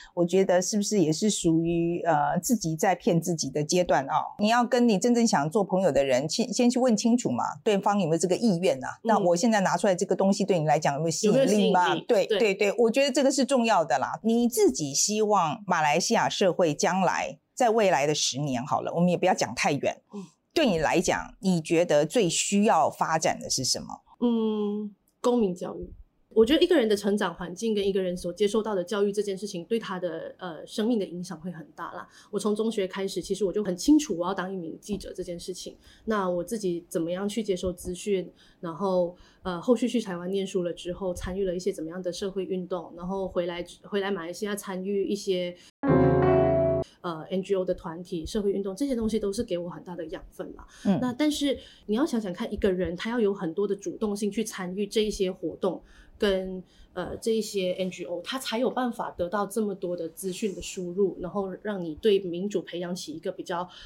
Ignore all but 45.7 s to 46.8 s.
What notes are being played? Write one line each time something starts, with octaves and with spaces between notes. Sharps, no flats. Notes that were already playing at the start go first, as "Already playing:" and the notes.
C#4
E2 C#3 F#3 C4
F#4
E4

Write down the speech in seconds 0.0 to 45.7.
我觉得是不是也是属于呃自己在骗自己的阶段啊？你要跟你真正想做朋友的人，先先去问清楚嘛，对方有没有这个意愿啊？嗯、那我现在拿出来这个东西，对你来讲有没有吸引力吗？对对对，对，我觉得这个是重要的啦。你自己希望马来西亚社会将来在未来的十年好了，我们也不要讲太远。嗯，对你来讲，你觉得最需要发展的是什么？嗯，公民教育。我觉得一个人的成长环境跟一个人所接受到的教育这件事情，对他的呃生命的影响会很大啦。我从中学开始，其实我就很清楚我要当一名记者这件事情。那我自己怎么样去接受资讯，然后呃后续去台湾念书了之后，参与了一些怎么样的社会运动，然后回来回来马来西亚参与一些